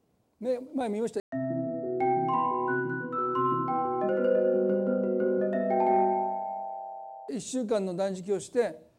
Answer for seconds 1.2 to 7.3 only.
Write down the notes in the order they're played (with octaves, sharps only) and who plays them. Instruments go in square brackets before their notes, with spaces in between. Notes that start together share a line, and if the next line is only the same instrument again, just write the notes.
[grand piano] C3 [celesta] E5
[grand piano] E3
B3
F#4
[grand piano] C3 [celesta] G5
[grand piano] E3
[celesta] C6
[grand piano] B3 [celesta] B5
[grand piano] F#4
[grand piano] C3 [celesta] F#6
[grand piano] E3 [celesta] F#6
[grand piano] B3
[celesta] E6
[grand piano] F#4
[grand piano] C3 [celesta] C6
[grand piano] E3
[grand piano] B3 [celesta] G5
[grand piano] F#4
[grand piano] G3 [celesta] D#5
[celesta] C5
[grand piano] B3 [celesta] B4
[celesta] C5
[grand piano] F#4 [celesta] D#5
[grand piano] G3
[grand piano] G3 [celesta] C5
[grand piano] B3 [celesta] B4
[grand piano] F#4 [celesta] B4
[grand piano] G3 [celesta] C5
[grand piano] G3 [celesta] D#5
[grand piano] B3 [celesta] E5
[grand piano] F#4 [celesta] G5
[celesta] A5
[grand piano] G3 [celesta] G5